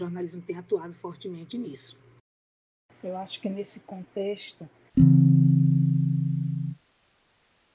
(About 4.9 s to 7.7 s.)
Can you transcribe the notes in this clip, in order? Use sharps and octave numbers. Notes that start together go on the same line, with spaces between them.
C#3 E3 C4